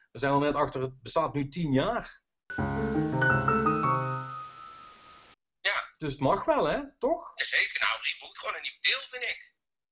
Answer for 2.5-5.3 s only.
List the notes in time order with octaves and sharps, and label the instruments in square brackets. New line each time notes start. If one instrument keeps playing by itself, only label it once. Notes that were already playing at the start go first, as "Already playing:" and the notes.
Already playing: [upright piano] F#6
C#2
A3
D#3
C3
F#6
C#2 E6
A3 E6
D#3 D#6
C3 C#6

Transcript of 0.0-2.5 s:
we zijn al net achter, het bestaat nu tien jaar.